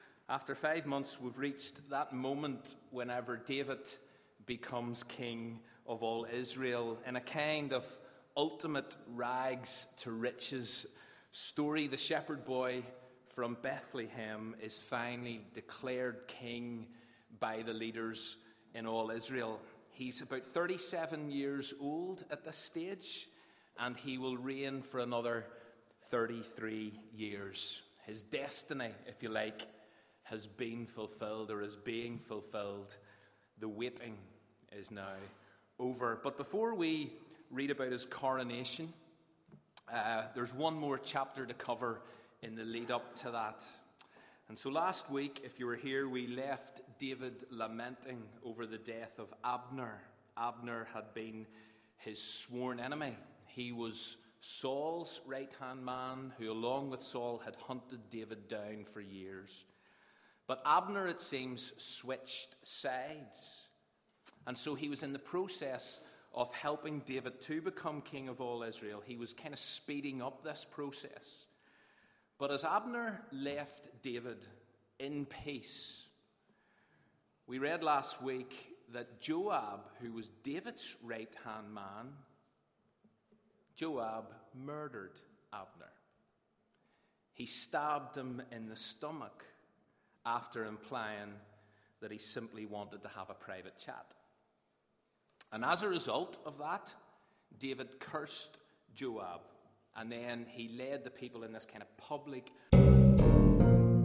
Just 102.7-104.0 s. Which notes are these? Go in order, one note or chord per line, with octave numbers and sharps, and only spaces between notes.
C2 F#3 G3
D#1 D2
A#2 F3